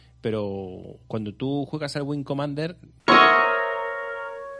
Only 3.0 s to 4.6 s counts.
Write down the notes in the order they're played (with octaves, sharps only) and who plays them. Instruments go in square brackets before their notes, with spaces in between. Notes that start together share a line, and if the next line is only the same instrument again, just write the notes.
[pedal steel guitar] A#4 [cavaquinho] C5 E5 F#5 [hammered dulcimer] C#5 [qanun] D#5 C#6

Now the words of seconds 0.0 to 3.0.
Pero cuando tú juegas al Wing Commander,